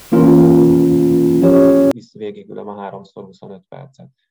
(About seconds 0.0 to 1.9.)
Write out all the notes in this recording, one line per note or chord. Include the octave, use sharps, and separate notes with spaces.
E3 A#3 C#4 F4 A#4
F3 C#4 G4 C#5